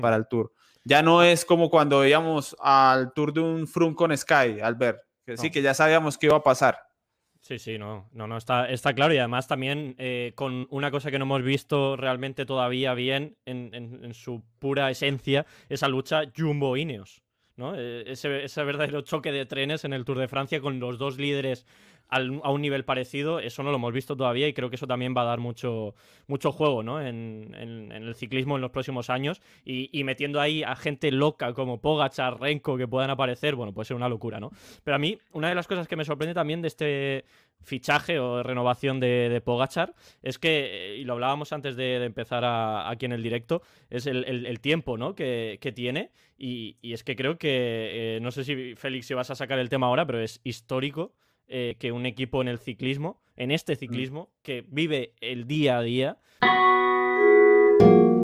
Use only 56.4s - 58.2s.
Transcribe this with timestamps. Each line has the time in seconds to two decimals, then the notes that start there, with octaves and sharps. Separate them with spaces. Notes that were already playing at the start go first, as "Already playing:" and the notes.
56.43 B3 F#4 C#6
57.16 F4 G#4
57.80 F3 G3 A#3 F#4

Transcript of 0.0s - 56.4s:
para el Tour. Ya no es como cuando veíamos al Tour de un Froome con Sky, al ver, que sí, que ya sabíamos qué iba a pasar. Sí, sí, no, no, no, está, está claro y además también eh, con una cosa que no hemos visto realmente todavía bien en, su pura esencia, esa lucha Jumbo-Ineos, ¿no? Eh, ese, ese, verdadero choque de trenes en el Tour de Francia con los dos líderes a un nivel parecido, eso no lo hemos visto todavía y creo que eso también va a dar mucho, mucho juego ¿no? en, el ciclismo en los próximos años y, metiendo ahí a gente loca como Pogachar, Renko que puedan aparecer, bueno, puede ser una locura, ¿no? Pero a mí, una de las cosas que me sorprende también de este fichaje o renovación de, Pogachar es que, y lo hablábamos antes de, empezar aquí en el directo, es el, tiempo ¿no? que, tiene y, es que creo que, eh, no sé si Félix si vas a sacar el tema ahora, pero es histórico eh, que un equipo en el ciclismo, en este mm. ciclismo, que vive el día a día,